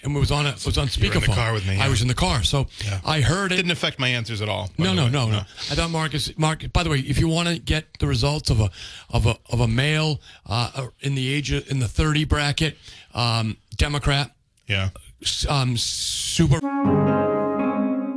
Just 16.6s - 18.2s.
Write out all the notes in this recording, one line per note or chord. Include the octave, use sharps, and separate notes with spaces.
C#4
G2 D3 G#3 C4
C#4 D#4 C5
C4 C#4